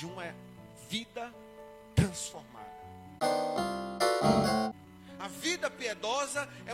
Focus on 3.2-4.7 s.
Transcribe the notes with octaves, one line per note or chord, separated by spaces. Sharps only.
D#3 B3 D4 C5
C2 F4
F4 F#4 A4 B4 D5 F5
C#2 F#2 D3 D#3 A3 A#3
A2 C5 C#5 F#5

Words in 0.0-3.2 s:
uma vida transformada.